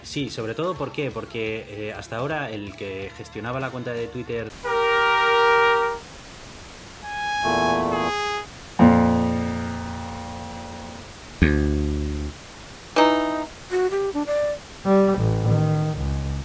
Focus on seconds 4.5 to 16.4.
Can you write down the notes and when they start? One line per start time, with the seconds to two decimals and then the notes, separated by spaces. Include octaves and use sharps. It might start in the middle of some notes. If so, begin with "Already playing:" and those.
4.66 G4 A#4
7.05 G#5
7.43 E2 A#2 A3
7.92 G#4
8.79 F2 A#2
11.42 D2
12.96 E3 D#4
13.71 F#4
13.91 G4
14.14 D4
14.27 D5
14.86 G3
15.19 A1
15.48 D#3
15.98 C#2